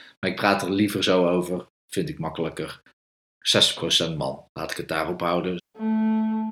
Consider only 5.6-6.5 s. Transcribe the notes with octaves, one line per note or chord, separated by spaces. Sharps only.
A3